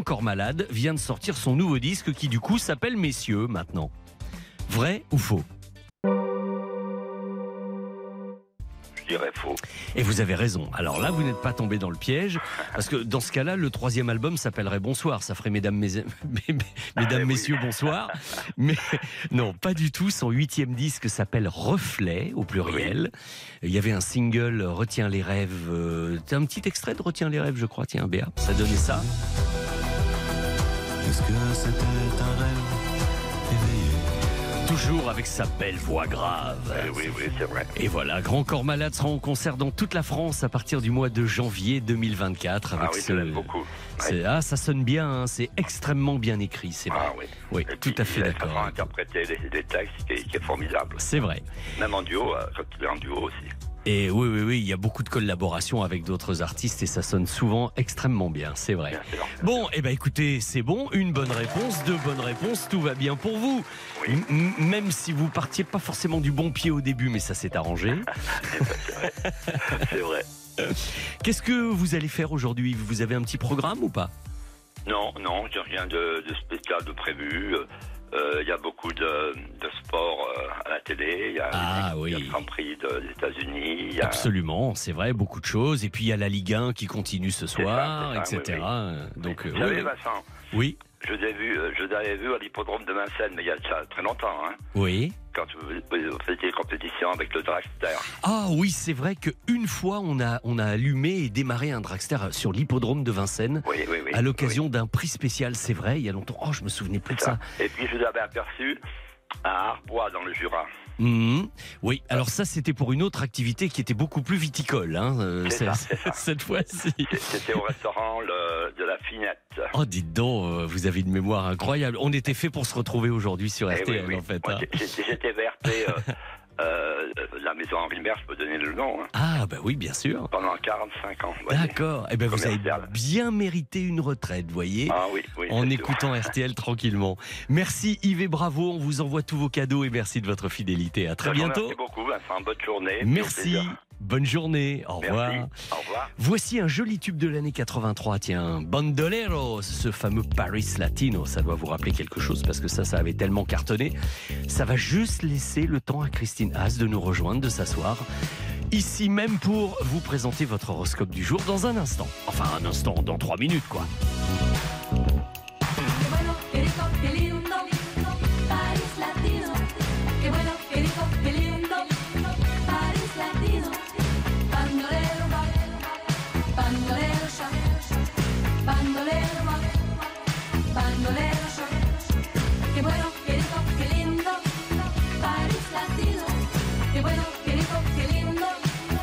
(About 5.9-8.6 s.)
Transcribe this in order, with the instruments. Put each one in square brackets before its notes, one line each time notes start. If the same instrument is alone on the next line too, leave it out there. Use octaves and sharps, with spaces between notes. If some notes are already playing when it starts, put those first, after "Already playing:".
[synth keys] G3 B4 C5 A#5 D6